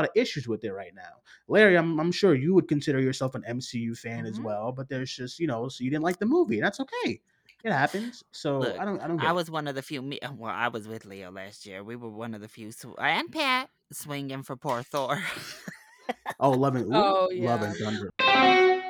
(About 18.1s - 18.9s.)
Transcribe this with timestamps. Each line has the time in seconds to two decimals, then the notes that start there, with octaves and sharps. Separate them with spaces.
18.20 C5
18.28 G4
18.35 C4
18.42 F#4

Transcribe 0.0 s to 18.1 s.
of issues with it right now larry i'm, I'm sure you would consider yourself an mcu fan as Mhm. well but there's just you know so you didn't like the movie that's okay it happens so Look, i don't i don't I it. was one of the few. Me, well, I was with Leo last year. We were one of the few, sw- and Pat swinging for poor Thor. oh love and ooh, Oh, love and thunder